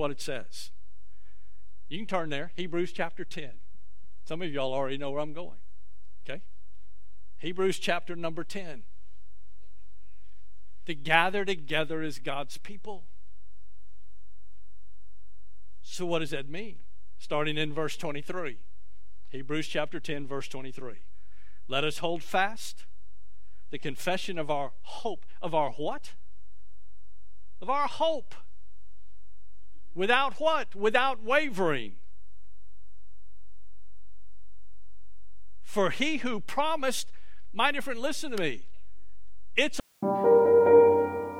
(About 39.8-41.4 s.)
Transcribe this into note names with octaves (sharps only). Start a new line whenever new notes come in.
G3
A#4
A#4
A#4